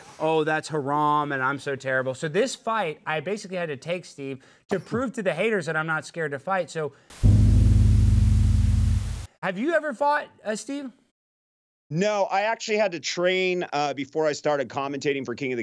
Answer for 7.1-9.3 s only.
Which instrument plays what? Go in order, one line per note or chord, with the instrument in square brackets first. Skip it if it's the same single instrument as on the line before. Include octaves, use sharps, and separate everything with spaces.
[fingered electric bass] G#1 E2 G#2 B2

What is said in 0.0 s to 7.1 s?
oh, that's haram and I'm so terrible. So, this fight, I basically had to take Steve to prove to the haters that I'm not scared to fight. So,